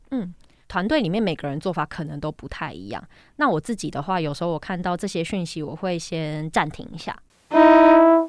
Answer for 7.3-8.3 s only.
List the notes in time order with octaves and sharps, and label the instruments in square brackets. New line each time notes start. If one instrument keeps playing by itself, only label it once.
[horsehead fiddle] D#4 [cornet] E4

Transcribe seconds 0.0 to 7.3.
嗯。团队里面每个人做法可能都不太一样。那我自己的话，有时候我看到这些讯息，我会先暂停一下，